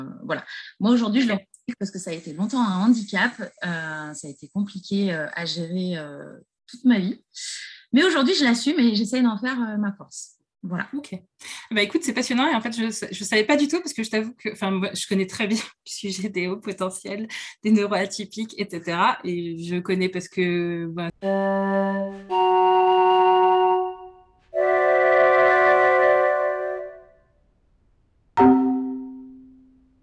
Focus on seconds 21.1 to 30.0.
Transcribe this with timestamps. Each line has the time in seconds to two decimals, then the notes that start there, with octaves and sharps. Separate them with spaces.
21.23 G3 D5
22.31 F#4 A#5
24.54 F#4 C5 D5 E5
28.37 C4 G4 F#5 A#5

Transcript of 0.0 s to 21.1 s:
voilà. Moi aujourd'hui, je le parce que ça a été longtemps un handicap, ça a été compliqué à gérer toute ma vie. Mais aujourd'hui, je l'assume et j'essaye d'en faire ma force. Voilà. Ok. Bah écoute, c'est passionnant et en fait, je ne savais pas du tout parce que je t'avoue que, enfin, je connais très bien le sujet des hauts potentiels, des neuroatypiques, etc. Et je connais parce que bah,